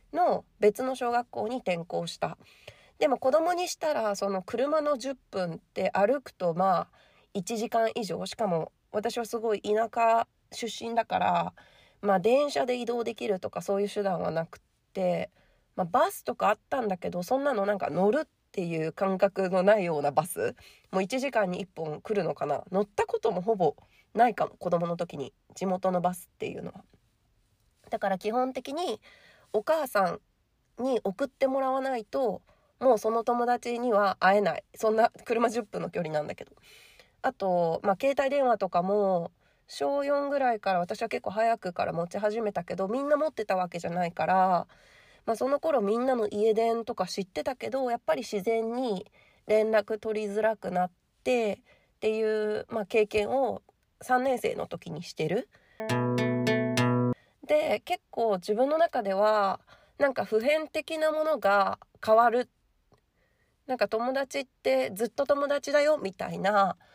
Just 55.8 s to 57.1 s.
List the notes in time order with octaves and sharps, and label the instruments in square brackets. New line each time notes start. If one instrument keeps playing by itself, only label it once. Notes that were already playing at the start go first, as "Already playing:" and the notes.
Already playing: [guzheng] A3
B2
A3
A3
B2